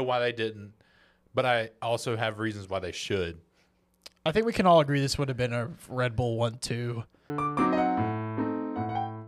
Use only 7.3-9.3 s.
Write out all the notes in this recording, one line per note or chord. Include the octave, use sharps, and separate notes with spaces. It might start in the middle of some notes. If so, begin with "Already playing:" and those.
Already playing: D3
D6
F#3 C4 D#4 D6
D#5
F#5
A2
A3 C4 D#4
A2 F#5
F#5
G5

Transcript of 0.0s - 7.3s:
why they didn't, but I also have reasons why they should. I think we can all agree this would have been a Red Bull one two